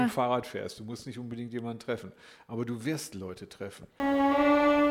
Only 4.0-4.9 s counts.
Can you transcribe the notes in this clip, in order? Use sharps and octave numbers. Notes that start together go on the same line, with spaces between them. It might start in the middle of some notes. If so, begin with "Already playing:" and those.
Already playing: C#4
D4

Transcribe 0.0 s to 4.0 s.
mit dem Fahrrad fährst, du musst nicht unbedingt jemanden treffen, aber du wirst Leute treffen.